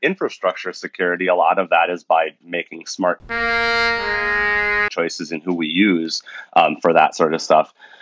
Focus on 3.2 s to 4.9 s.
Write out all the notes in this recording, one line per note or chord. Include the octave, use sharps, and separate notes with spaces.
A#3
G#3